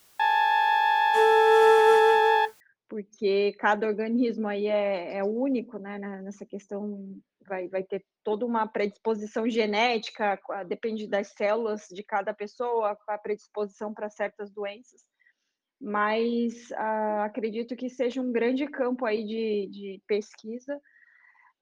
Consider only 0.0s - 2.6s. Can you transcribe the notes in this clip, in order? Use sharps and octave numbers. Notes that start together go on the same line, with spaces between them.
G#5 A5
A4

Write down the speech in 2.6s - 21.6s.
porque cada organismo aí é, é único, né, nessa questão vai, vai ter toda uma predisposição genética, depende das células de cada pessoa, a predisposição para certas doenças, mas acredito que seja um grande campo aí de, de pesquisa,